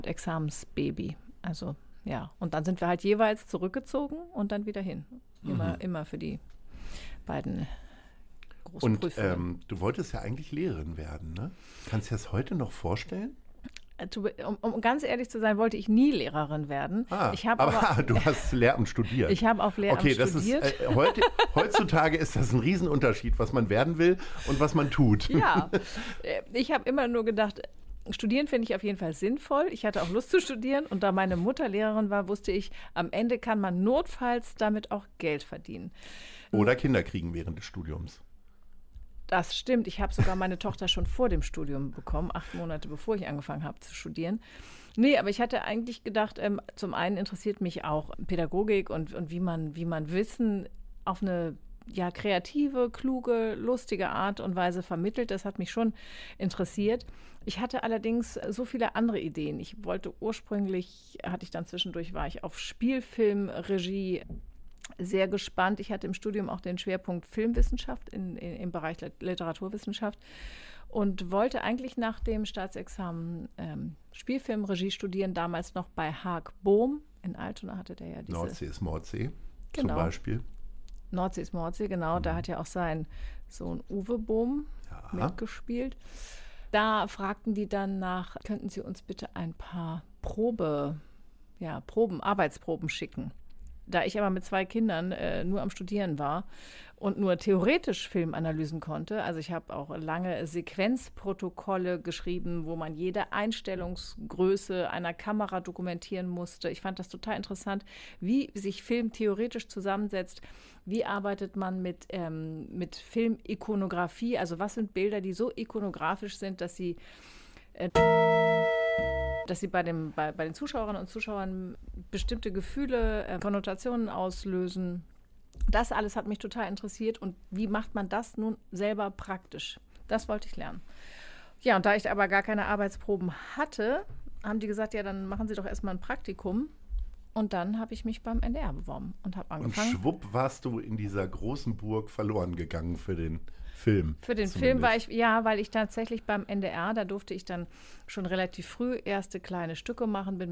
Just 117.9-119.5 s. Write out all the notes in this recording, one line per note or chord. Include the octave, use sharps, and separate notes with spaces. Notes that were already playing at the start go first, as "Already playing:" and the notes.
E3 A3 A#4 E5
C2